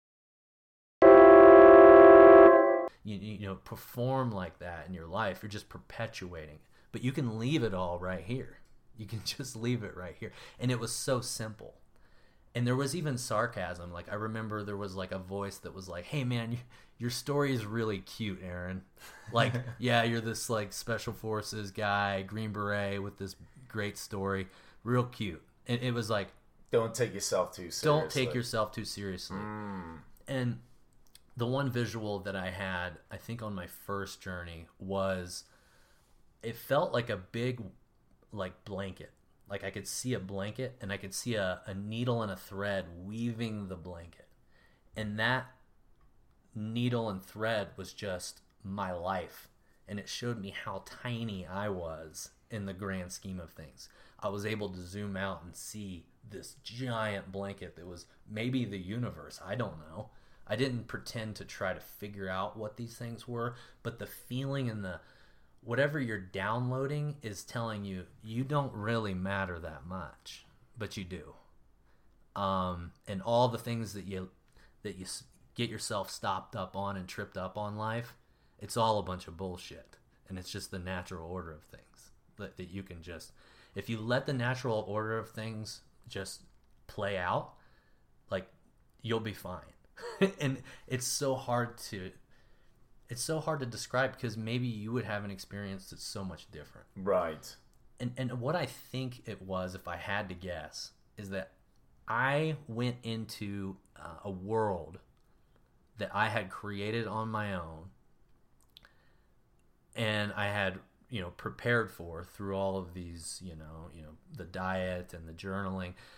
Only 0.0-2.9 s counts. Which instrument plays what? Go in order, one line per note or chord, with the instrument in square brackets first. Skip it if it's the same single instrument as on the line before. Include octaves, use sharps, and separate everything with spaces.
[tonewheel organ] E4 F4 G4 C5 C#5 E5